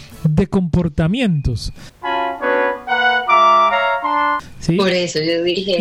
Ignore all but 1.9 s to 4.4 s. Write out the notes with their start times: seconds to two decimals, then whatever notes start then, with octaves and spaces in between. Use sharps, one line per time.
2.04 C#4 F4 F#4 G#5 A5 B5
2.41 B3 C#4 D4 F#4 B4 C#5
2.88 A#3 A#4 B4 F#5
3.28 G#3 F4 E5 A#5 D6
3.70 C#5 E5 F5 A#5
4.03 D4 A#5 C6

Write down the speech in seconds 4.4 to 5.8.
¿sí? Por eso yo dije.